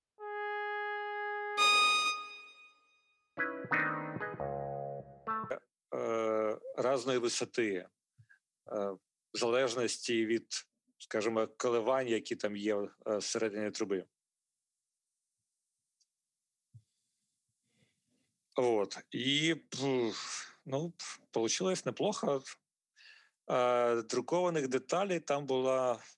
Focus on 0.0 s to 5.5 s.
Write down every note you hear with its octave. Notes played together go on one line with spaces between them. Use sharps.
G#4
D#6
C#4 D#4 E4 B4
D#3 A3 B3 C4 D4 D#4
G#4 B4 D#5
C#2
A3 A5